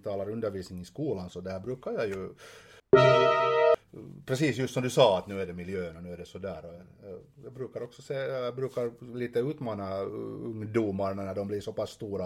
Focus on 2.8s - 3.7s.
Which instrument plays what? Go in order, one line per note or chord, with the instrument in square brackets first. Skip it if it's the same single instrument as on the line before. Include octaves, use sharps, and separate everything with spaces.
[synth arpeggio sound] C3 [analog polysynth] A#4 D#5 E5